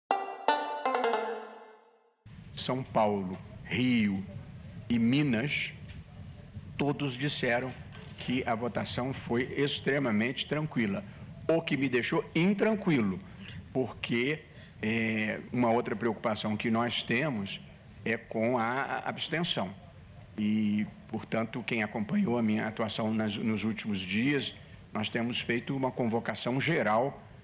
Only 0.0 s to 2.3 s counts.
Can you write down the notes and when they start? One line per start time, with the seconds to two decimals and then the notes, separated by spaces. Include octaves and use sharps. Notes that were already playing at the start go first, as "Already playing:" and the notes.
0.11 G4
0.48 D4
0.85 C4
0.95 B3
1.04 A#3
1.13 A3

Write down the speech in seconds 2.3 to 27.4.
São Paulo, Rio e Minas, todos disseram que a votação foi extremamente tranquila, o que me deixou intranquilo, porque é, uma outra preocupação que nós temos é com a abstenção. E, portanto, quem acompanhou a minha atuação nas, nos últimos dias nós temos feito uma convocação geral